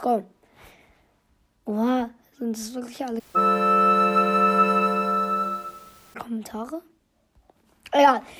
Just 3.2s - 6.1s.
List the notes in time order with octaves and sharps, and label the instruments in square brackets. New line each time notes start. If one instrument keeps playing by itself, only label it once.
[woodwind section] F3 G3 A4 E6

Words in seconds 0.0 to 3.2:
go. Wow, sind das wirklich alle